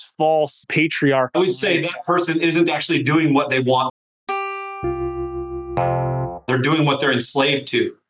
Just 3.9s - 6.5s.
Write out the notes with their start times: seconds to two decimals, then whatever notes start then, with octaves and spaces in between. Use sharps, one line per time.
4.29 G4
4.83 C2 F4
5.77 F2 C3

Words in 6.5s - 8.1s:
They're doing what they're enslaved to.